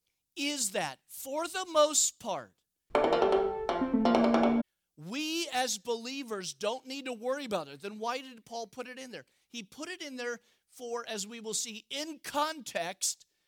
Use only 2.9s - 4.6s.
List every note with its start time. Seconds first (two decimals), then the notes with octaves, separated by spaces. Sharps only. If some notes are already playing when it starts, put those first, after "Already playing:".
2.95 D3 A4
3.04 E3
3.07 A#4
3.13 F3
3.20 G3 A4
3.32 G3
3.69 F3
3.81 C4
3.93 A3
4.05 F3 A#3
4.15 E3
4.24 D3
4.34 E3
4.43 D3